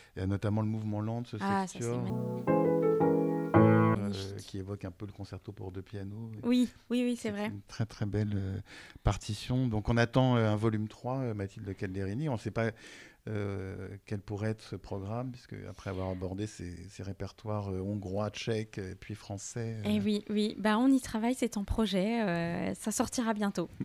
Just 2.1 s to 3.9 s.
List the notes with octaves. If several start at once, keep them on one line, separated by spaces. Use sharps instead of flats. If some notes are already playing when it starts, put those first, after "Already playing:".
Already playing: B2 F#3 A3
E3 G#3 C#4 C5
B4
A4
E3 G#3 C#4 A#4
A2 E3 A3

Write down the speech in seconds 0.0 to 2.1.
il y a notamment le mouvement lent de ce ah,